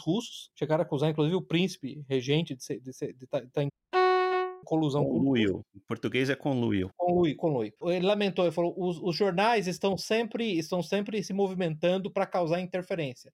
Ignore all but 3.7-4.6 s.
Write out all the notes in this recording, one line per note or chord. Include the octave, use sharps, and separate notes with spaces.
F#4